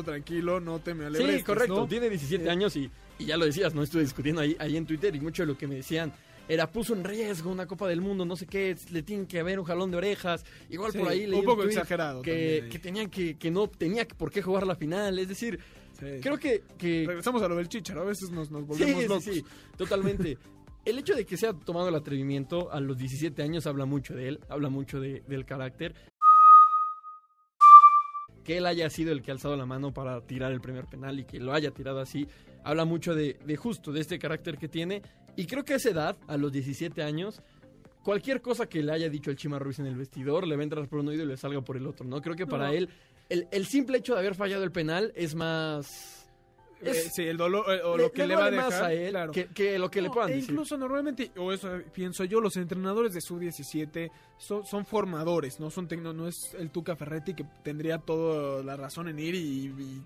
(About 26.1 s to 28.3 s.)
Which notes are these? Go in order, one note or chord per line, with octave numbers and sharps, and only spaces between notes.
D#6
D6